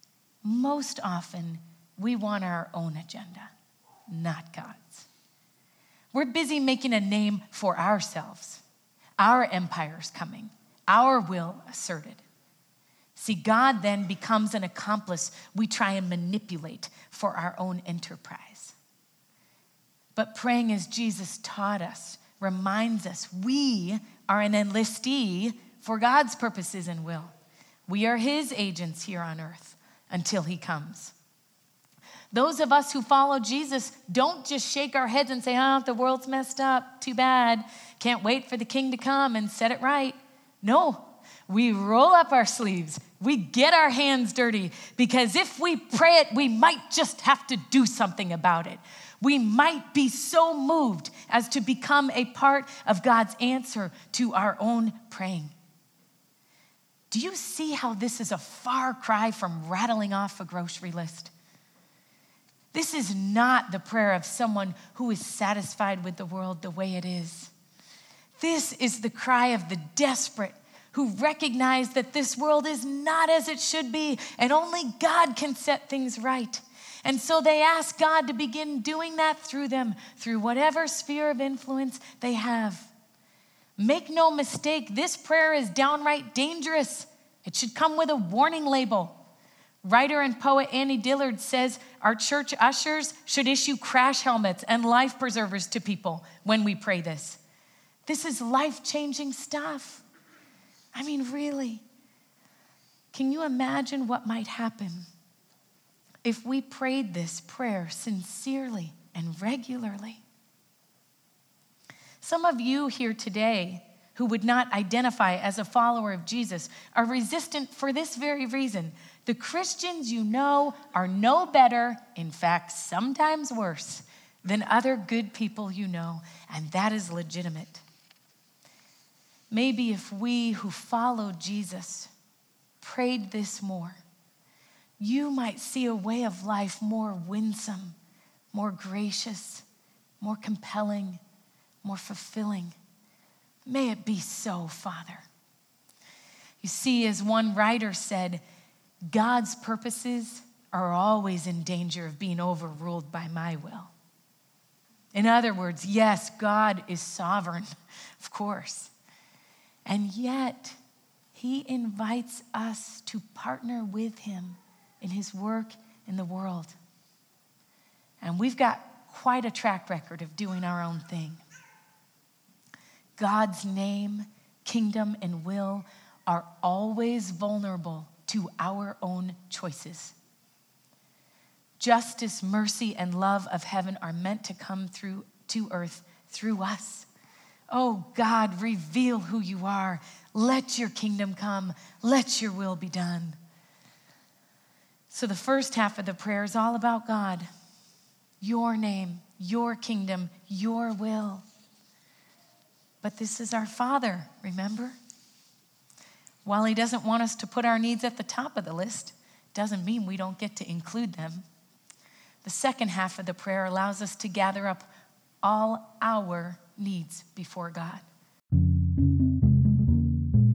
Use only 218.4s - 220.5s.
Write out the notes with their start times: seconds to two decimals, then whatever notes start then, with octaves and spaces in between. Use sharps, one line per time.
218.52 F2 C#3
218.98 F2 C#3 C#4
219.20 C4
219.42 E2 C3 G#3
219.65 G#3
219.79 G#3
219.87 E2 C#3 A#3
220.34 A#2 G#3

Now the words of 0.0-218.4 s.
most often we want our own agenda, not God's. We're busy making a name for ourselves, our empire's coming, our will asserted. See, God then becomes an accomplice we try and manipulate for our own enterprise. But praying as Jesus taught us reminds us we are an enlistee for God's purposes and will. We are His agents here on earth until He comes. Those of us who follow Jesus don't just shake our heads and say, oh, the world's messed up, too bad. Can't wait for the king to come and set it right. No, we roll up our sleeves. We get our hands dirty because if we pray it, we might just have to do something about it. We might be so moved as to become a part of God's answer to our own praying. Do you see how this is a far cry from rattling off a grocery list? This is not the prayer of someone who is satisfied with the world the way it is. This is the cry of the desperate who recognize that this world is not as it should be and only God can set things right. And so they ask God to begin doing that through them, through whatever sphere of influence they have. Make no mistake, this prayer is downright dangerous. It should come with a warning label. Writer and poet Annie Dillard says our church ushers should issue crash helmets and life preservers to people when we pray this. This is life changing stuff. I mean, really. Can you imagine what might happen if we prayed this prayer sincerely and regularly? Some of you here today who would not identify as a follower of Jesus are resistant for this very reason. The Christians you know are no better, in fact, sometimes worse, than other good people you know, and that is legitimate. Maybe if we who follow Jesus prayed this more, you might see a way of life more winsome, more gracious, more compelling, more fulfilling. May it be so, Father. You see, as one writer said, God's purposes are always in danger of being overruled by my will. In other words, yes, God is sovereign, of course. And yet, He invites us to partner with Him in His work in the world. And we've got quite a track record of doing our own thing. God's name, kingdom, and will are always vulnerable to our own choices. Justice, mercy, and love of heaven are meant to come through to earth through us. Oh God, reveal who you are. Let your kingdom come. Let your will be done. So, the first half of the prayer is all about God, your name, your kingdom, your will. But this is our Father, remember? While He doesn't want us to put our needs at the top of the list, doesn't mean we don't get to include them. The second half of the prayer allows us to gather up all our needs before God.